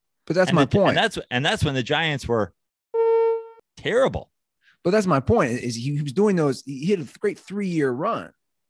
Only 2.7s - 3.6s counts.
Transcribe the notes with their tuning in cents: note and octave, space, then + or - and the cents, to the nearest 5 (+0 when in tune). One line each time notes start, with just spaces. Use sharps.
A#4 -40